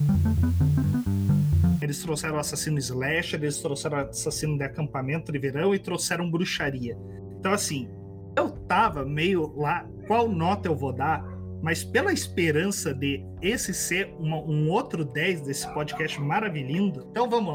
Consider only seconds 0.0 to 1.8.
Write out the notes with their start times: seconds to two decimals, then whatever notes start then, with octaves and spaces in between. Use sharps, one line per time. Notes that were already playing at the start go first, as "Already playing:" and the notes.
Already playing: D3
0.09 G3
0.14 F2
0.25 A3
0.37 F2
0.43 B3
0.60 D3 C4
0.77 C4
0.84 G2
0.94 B3
1.06 G2
1.29 D3 G3
1.52 F2
1.64 F3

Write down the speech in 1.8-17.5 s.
Eles trouxeram assassino slasher, eles trouxeram assassino de acampamento de verão e trouxeram bruxaria. Então, assim, eu tava meio lá, qual nota eu vou dar? Mas pela esperança de esse ser uma, um outro 10 desse podcast maravilhoso, então vamos